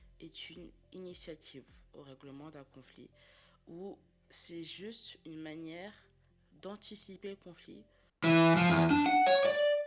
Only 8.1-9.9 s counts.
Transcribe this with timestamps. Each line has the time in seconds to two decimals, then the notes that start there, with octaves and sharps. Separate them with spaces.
8.24 E3
8.56 F3
8.70 E2
8.91 D4
9.06 F#5
9.27 C#5
9.45 D5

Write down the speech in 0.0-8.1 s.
est une initiative au règlement d'un conflit ou c'est juste une manière d'anticiper le conflit